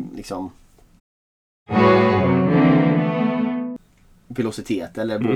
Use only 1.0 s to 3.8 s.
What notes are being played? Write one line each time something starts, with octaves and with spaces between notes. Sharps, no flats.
A2 G3 F#4 G#4 B4 C#5
F#2 C3 F#3
D3 E3 F3 A#3 C4
A3 B3